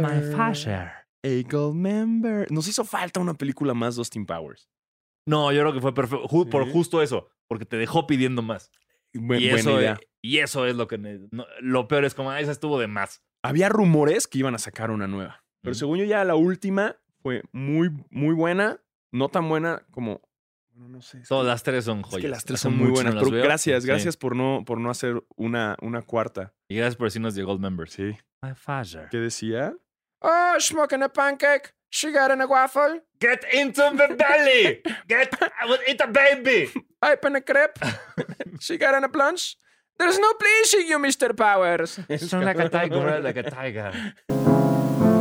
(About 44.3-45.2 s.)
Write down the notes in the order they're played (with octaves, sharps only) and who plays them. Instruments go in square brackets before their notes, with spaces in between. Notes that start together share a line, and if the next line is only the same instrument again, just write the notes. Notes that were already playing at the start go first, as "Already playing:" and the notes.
Already playing: [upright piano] C#3 E3 G#3 C4
C#3 E3 G#3 C4
A2 F3 A3